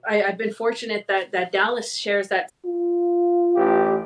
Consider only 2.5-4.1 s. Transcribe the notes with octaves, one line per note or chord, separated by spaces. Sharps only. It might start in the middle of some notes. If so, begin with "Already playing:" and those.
F4
A1 G4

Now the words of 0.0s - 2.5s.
I, I've been fortunate that that Dallas shares that